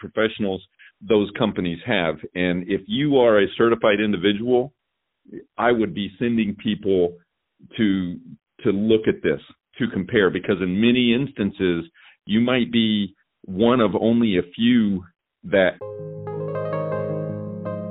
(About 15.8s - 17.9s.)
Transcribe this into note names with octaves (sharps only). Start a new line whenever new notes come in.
G#2 G#4 C5
D#3
G#2
G#4
A#4
D#3 C5
C#5
G#2 C5 D#5
D#5
D#3 A#4 C#5
G#2 G#4 C5
D#3
G#2
F3
G#2 C5 D#5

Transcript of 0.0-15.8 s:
professionals those companies have. And if you are a certified individual, I would be sending people to to look at this to compare because in many instances you might be one of only a few that